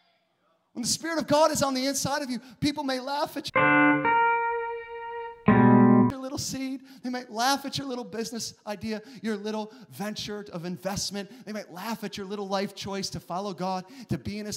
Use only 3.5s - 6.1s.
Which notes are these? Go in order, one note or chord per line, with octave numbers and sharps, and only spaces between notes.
D3 D4 C5
A#4
B2 G3 G#3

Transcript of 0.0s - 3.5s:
When the Spirit of God is on the inside of you, people may laugh at